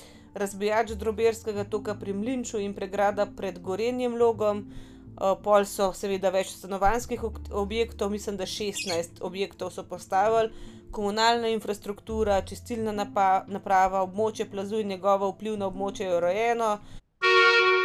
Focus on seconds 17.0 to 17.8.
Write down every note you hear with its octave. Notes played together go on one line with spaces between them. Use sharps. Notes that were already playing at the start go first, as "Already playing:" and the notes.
F#4 A#4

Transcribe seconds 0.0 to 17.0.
razbijač droberskega toka pri Mlinču in pregrada pred Gorenjem Logom, pol so seveda več stanovanjskih objektov, mislim, da 16 objektov so postavili, komunalna infrastruktura, čistilna naprava, območje plazu in njegovo vplivno območje je urejeno,